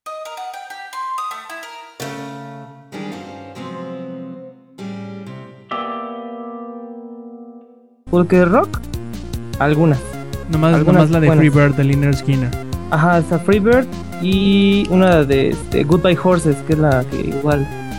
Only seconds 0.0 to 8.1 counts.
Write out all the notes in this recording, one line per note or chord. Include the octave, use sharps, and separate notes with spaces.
D#5
A#4
F#5
G5
G4
C6
D#6
A3
E4
A#4
C#3 A3
D#3 E3 G3 G#3 D4 G#4
G2 C#4 F#4 C5 F5
C3 F3 F#3 G#3 B3 C4
A2 G3 C#4 G#4
C3
A#3 B3 G4 D5 E5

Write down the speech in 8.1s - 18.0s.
porque rock, algunas. nomás, algunas nomás la de buenas. Freebird de Liner Skinner. Ajá, está Freebird y una de este, Goodbye Horses, que es la que igual